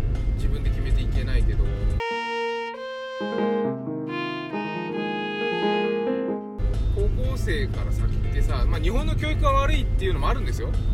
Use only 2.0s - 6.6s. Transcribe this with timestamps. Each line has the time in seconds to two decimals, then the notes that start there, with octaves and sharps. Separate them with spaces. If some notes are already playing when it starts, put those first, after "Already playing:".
Already playing: A#4
2.11 A#3
2.77 C5
3.20 G#3
3.32 A#3
3.38 G#3
3.43 A#3
3.65 C3
3.86 D#3
4.08 F4
4.52 G#3 D#4
4.64 D#3
4.74 F3
4.89 A#3
4.96 G#3 G#4
5.41 A#3
5.51 F3
5.62 G#3
5.73 A#3
5.84 A#3
6.07 C4
6.28 G#3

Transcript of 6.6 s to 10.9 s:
高校生から先ってさ、まあ、日本の教育が悪いっていうのもあるんですよ。